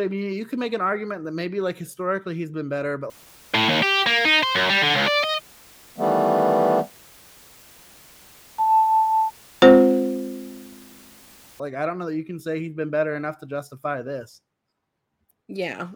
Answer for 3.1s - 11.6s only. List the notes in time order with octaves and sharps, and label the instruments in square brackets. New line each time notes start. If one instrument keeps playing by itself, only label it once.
[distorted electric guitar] A2
D#2
G4
A#3
D#4
C5
F#2
G3
D3
C#2
D5
D#5
[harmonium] D#3 E3 G3 A3 B3
[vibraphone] A5
[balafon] G#3 C4 F4 C5